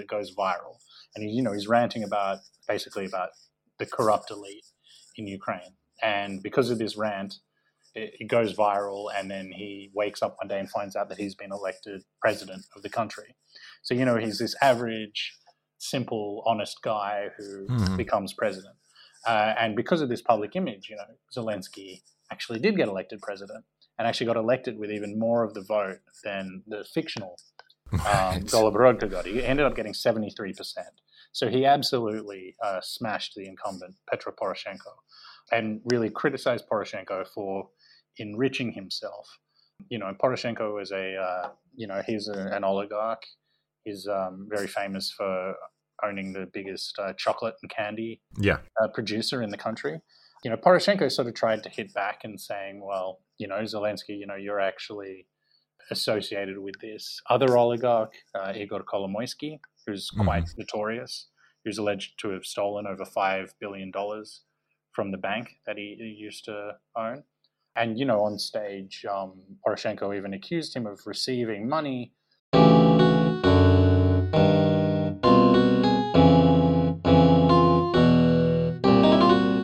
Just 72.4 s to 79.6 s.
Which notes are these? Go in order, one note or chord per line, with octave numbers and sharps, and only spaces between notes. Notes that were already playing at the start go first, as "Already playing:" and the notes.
D2 C#3 E3 G4
F#4
F#2 D3 F#4
G2 D#3
C2 B2 F4
F#4
G#4
F2 C#3 E3
F2 C#3 E3
F4
E2 B2 F#4
C2 A#2 G4
D#4
E4
F4
F#4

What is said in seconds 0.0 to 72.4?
it goes viral, and he, you know, he's ranting about basically about the corrupt elite in Ukraine, and because of this rant, it, it goes viral, and then he wakes up one day and finds out that he's been elected president of the country. So you know, he's this average, simple, honest guy who Mhm. becomes president, uh, and because of this public image, you know, Zelensky actually did get elected president and actually got elected with even more of the vote than the fictional um, Right. Got. He ended up getting 73%. So he absolutely uh, smashed the incumbent, Petro Poroshenko, and really criticized Poroshenko for enriching himself. You know, Poroshenko is a, uh, you know, he's a, an oligarch. He's um, very famous for owning the biggest uh, chocolate and candy Yeah. uh, producer in the country. You know, Poroshenko sort of tried to hit back and saying, well, you know, Zelensky, you know, you're actually associated with this other oligarch, uh, Igor Kolomoisky, who's quite notorious. who's alleged to have stolen over $5 billion from the bank that he, he used to own. And, you know, on stage, um, Poroshenko even accused him of receiving money